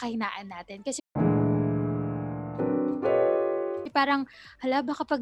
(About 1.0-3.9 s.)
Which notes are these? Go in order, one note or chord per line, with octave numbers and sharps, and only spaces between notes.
D2 A#2 E3 G#3
F#3 C4 D4 A#4 B4
F4 G4 A4 B4 C#5 D#5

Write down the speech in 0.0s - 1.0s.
kahinaan natin. Kasi